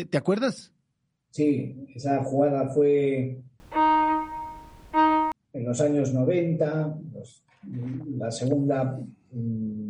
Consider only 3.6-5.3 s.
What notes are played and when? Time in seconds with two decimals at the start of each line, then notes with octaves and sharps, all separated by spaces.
3.73 D#4
4.94 D#4